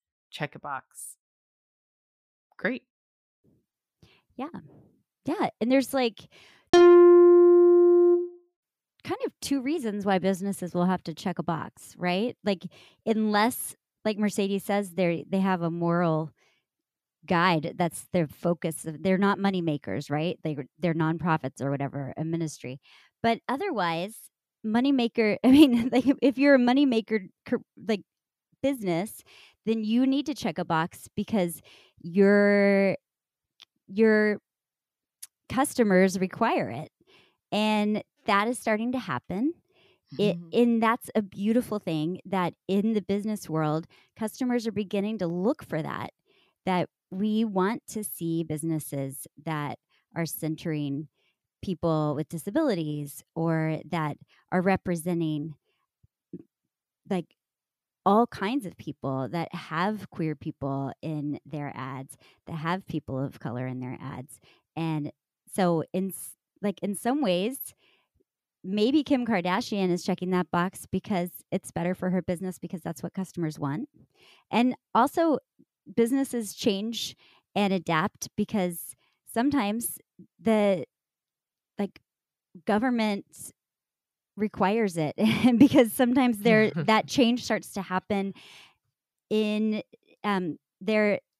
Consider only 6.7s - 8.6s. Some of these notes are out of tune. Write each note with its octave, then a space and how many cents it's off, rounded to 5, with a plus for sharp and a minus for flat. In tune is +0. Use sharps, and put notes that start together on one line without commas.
F4 +5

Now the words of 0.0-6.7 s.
check a box. Great. Yeah. Yeah and there's like